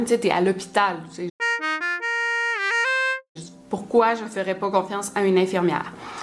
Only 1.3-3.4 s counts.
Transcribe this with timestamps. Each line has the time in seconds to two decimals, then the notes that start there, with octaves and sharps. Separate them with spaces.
1.41 A#4
1.61 D#4
1.81 F4
2.02 A#4
2.58 G4
2.71 A#4
2.85 C5